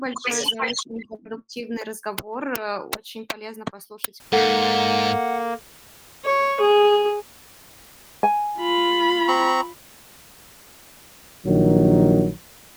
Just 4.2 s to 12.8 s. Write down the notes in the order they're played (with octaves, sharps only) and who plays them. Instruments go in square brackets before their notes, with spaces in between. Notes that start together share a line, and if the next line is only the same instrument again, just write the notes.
[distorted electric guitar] G#2 [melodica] A#3 [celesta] A4 [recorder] F#5
[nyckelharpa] C#5
G#4
[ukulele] G#5
[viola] F4 B5
[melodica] C4 A#5 C#6
[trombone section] A#1 D#3 F#3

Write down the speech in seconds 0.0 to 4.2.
большое за очень продуктивный разговор. Очень полезно послушать